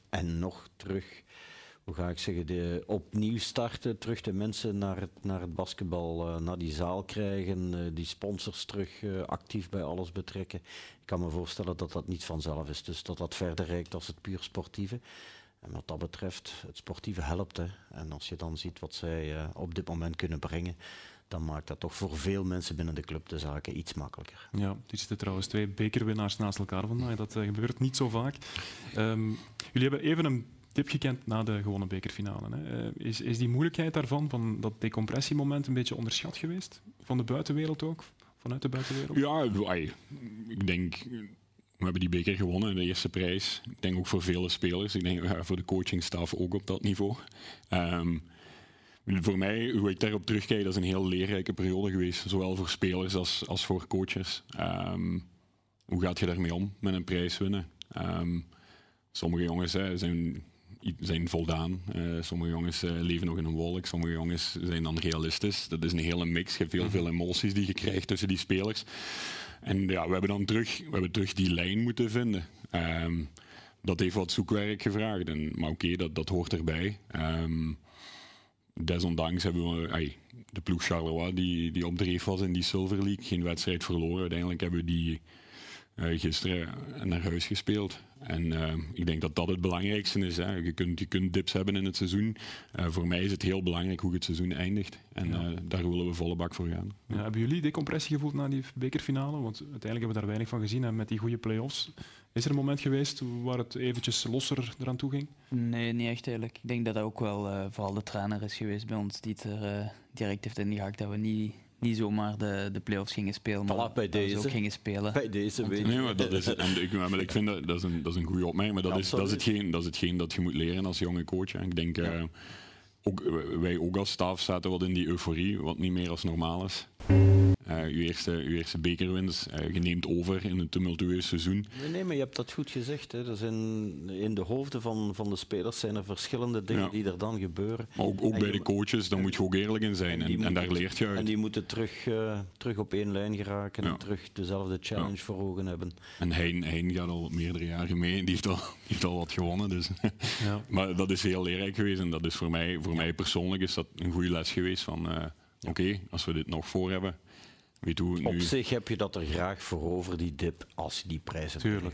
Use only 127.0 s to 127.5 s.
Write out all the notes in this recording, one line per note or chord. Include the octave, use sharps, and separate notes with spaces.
G2 G3 C#4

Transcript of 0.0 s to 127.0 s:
En nog terug, hoe ga ik zeggen, de, opnieuw starten, terug de mensen naar het, naar het basketbal, naar die zaal krijgen, die sponsors terug actief bij alles betrekken. Ik kan me voorstellen dat dat niet vanzelf is, dus dat dat verder reikt als het puur sportieve. En wat dat betreft, het sportieve helpt. Hè. En als je dan ziet wat zij op dit moment kunnen brengen, dan maakt dat toch voor veel mensen binnen de club de zaken iets makkelijker. Ja, er zitten trouwens twee bekerwinnaars naast elkaar vandaag. Dat gebeurt niet zo vaak. Um, jullie hebben even een tip gekend na de gewonnen bekerfinale. Hè. Uh, is, is die moeilijkheid daarvan, van dat decompressiemoment, een beetje onderschat geweest? Van de buitenwereld ook? Vanuit de buitenwereld? Ja, ik denk we hebben die beker gewonnen, de eerste prijs. Ik denk ook voor vele spelers. Ik denk voor de coachingstaf ook op dat niveau. Um, voor mij, hoe ik daarop terugkijk, dat is een heel leerrijke periode geweest. Zowel voor spelers als, als voor coaches. Um, hoe gaat je daarmee om met een prijs winnen? Um, sommige jongens zijn, zijn voldaan. Uh, sommige jongens uh, leven nog in een wolk. Sommige jongens zijn dan realistisch. Dat is een hele mix. Je hebt heel veel emoties die je krijgt tussen die spelers. En ja, we hebben dan terug, we hebben terug die lijn moeten vinden. Um, dat heeft wat zoekwerk gevraagd. En, maar oké, okay, dat, dat hoort erbij. Um, desondanks hebben we ay, de ploeg Charleroi die, die op dreef was in die Silver League. Geen wedstrijd verloren. Uiteindelijk hebben we die uh, gisteren naar huis gespeeld. En uh, ik denk dat dat het belangrijkste is. Hè. Je, kunt, je kunt dips hebben in het seizoen. Uh, voor mij is het heel belangrijk hoe het seizoen eindigt. En ja. daar willen we volle bak voor gaan. Ja, hebben jullie decompressie gevoeld na die bekerfinale? Want uiteindelijk hebben we daar weinig van gezien. En met die goede play-offs. Is er een moment geweest waar het eventjes losser eraan toe ging? Nee, niet echt eigenlijk. Ik denk dat dat ook wel vooral de trainer is geweest bij ons die het er direct heeft ingehakt. Dat we niet niet zomaar de, de play-offs gingen spelen, maar voilà, bij deze. ook gingen spelen. Bij deze weet Nee, maar dat is, en ik, maar ik vind dat, dat, is een, dat is een goede opmerking, maar dat, is, dat, is hetgeen, dat is hetgeen dat je moet leren als jonge coach. En ik denk, ja. uh, ook, wij ook als staf zaten wat in die euforie, wat niet meer als normaal is.